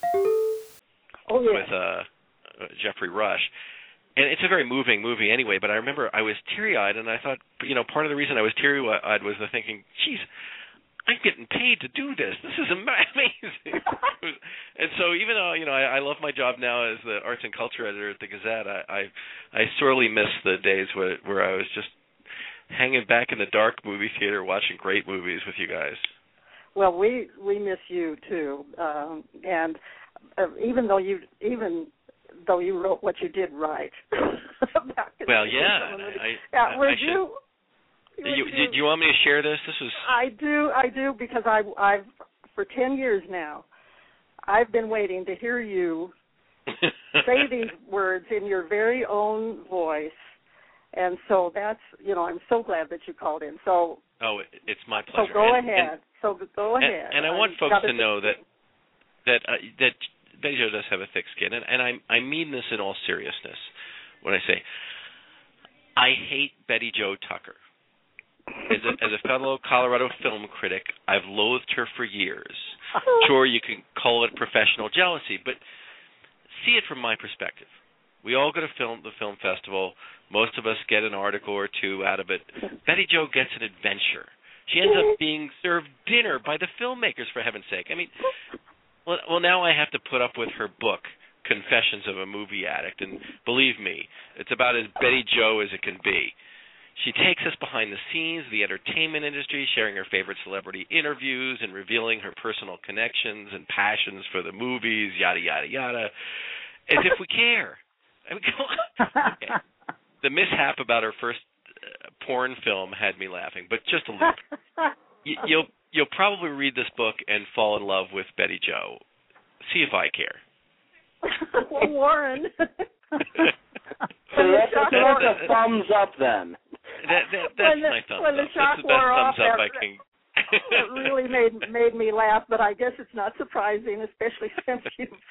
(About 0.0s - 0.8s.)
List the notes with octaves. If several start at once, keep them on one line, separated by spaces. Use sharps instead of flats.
F5
G4
A4